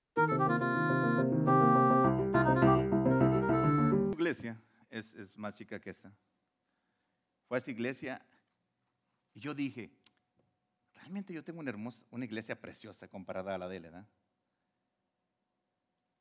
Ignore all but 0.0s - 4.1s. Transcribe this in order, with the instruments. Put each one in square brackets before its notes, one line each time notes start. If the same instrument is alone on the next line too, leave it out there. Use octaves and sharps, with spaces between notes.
[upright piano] D#3 [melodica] A#4
[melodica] A4
[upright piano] C3
[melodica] G4
[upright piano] A#3 [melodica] F4
[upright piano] C3 [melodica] F4
[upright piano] D#3
C3
A#3
C3
D#3
[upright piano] C3 [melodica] G4
[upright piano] A#3
C3
C3
C2
G3
[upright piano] C2 [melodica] F4
[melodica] D#4
[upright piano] C3
[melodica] F4
[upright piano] C2 [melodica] G4
[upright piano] G3
C2
C3
[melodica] A#4
[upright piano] C2 [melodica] A4
[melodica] A4
[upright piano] G3
[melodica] A#4
[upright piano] C2 [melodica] A4
[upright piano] D3
D#2
G3